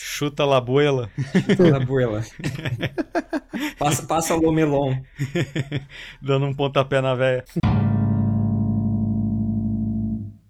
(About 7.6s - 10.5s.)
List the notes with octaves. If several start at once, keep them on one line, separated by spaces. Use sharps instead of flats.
A1 G#2 C#3 G3